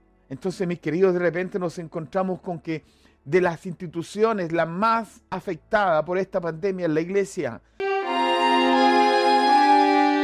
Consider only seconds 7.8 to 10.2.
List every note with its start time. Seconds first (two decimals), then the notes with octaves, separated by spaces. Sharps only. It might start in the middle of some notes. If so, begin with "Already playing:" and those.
Already playing: G4
8.08 C4 F4 G#4 A#5
8.78 G#5
9.47 D4 G4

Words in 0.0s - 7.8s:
Entonces, mis queridos, de repente nos encontramos con que de las instituciones la más afectada por esta pandemia es la iglesia.